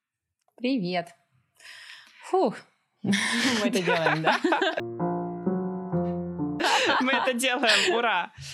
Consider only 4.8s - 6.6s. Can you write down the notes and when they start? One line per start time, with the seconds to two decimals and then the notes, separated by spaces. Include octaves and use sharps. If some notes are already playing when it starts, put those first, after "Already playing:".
Already playing: A#2
5.00 A#1
5.46 F#3
5.92 F2
6.39 D3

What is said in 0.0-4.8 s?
Привет. Фух, мы это делаем, да?